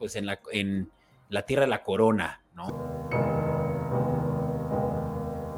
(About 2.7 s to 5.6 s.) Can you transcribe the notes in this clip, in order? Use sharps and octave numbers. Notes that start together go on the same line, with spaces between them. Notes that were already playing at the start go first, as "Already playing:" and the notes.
Already playing: F1 D#2 D#3 G#3 B3
F1 D#2 D#3 G#3 B3 C#7
F1 D#2 D#3 G#3 B3
F1 D#2 D#3 G#3 B3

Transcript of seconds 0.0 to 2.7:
Pues en la, en la tierra de la corona, ¿no?